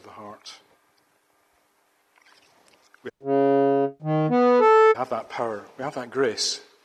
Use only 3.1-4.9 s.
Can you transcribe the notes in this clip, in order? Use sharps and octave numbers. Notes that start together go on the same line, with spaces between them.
C#3
D#3
B3
A4